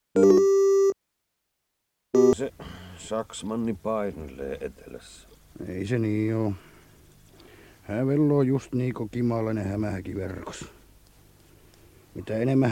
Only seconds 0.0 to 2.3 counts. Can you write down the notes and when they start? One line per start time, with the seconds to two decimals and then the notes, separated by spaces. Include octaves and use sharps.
0.16 G2 A#4
0.23 G4
0.30 F#4
0.37 G4
2.14 B2 G4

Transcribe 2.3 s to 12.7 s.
se Saksmanni painelee etelässä. Ei se niin oo. Hän velloo just niin kuin kimalainen hämähäki verkos. Mitä enemmän